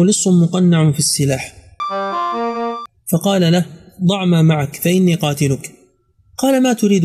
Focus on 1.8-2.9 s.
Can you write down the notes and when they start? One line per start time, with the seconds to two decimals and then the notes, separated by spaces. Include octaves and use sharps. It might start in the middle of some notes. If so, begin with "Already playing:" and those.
Already playing: D6
1.90 G3
2.12 F4
2.32 A#3
2.53 A#3